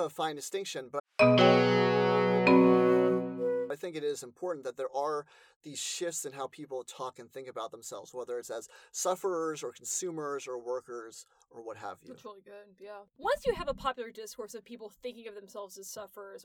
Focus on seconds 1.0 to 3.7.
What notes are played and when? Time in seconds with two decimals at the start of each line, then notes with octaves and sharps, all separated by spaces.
1.19 B2 G#3 B3 D#5
1.39 B2 F#3 G#4 C#5 G5
2.47 C4 F#4 D5 B5
3.39 B4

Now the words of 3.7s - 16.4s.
i think it is important that there are these shifts in how people talk and think about themselves whether it's as sufferers or consumers or workers or what have you That's really good. Yeah. Once you have a popular discourse of people thinking of themselves as sufferers